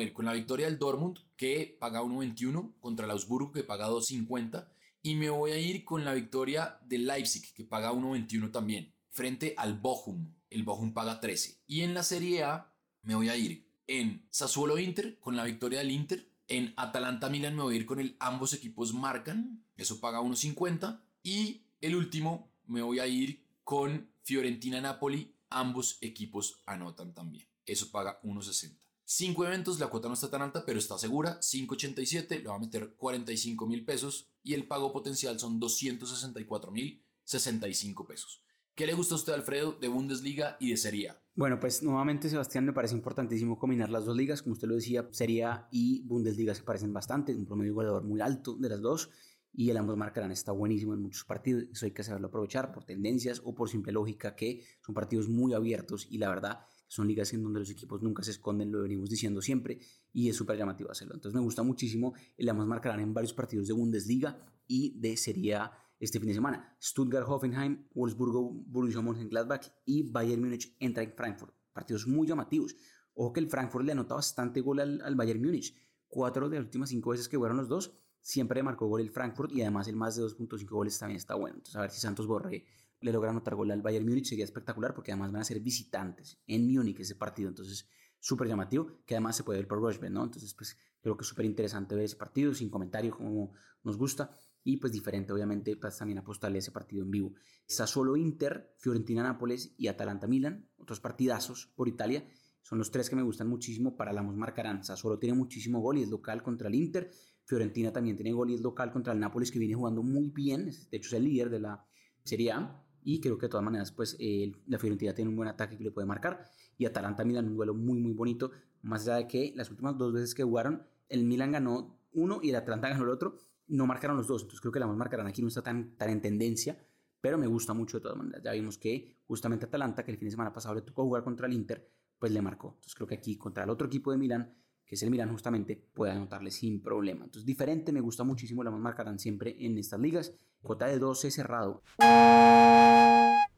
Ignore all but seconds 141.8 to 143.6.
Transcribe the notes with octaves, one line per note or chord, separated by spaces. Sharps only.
A#3 G#5